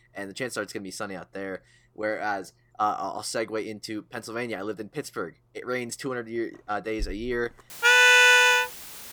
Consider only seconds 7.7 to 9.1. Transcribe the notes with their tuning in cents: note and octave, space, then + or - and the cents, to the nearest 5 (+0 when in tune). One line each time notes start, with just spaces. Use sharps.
B4 +0 A5 +0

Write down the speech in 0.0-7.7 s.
and the chances are it's going to be sunny out there. Whereas uh, I'll segue into Pennsylvania. I lived in Pittsburgh. It rains 200 year, uh, days a year.